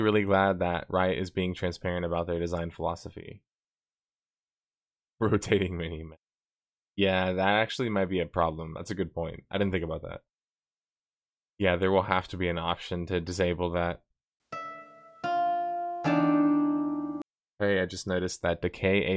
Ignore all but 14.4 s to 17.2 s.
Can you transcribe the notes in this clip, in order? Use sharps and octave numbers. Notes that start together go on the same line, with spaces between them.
E5
F4
E2 D4 D#4 G5 A5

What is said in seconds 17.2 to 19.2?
Hey, I just noticed that decay